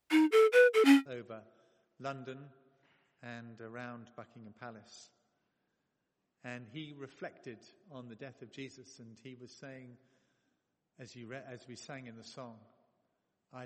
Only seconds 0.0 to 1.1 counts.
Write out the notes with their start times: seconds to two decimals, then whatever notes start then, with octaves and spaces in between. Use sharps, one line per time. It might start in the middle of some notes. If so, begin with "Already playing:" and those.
0.11 D#4
0.32 A4
0.52 B4
0.74 A4
0.85 C#4